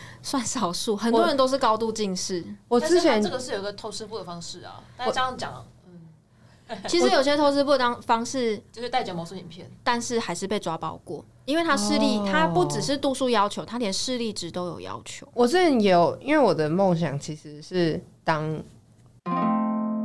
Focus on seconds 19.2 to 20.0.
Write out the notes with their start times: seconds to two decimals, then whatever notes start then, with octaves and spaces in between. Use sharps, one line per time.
19.26 F3
19.31 C4
19.36 D#4
19.42 A3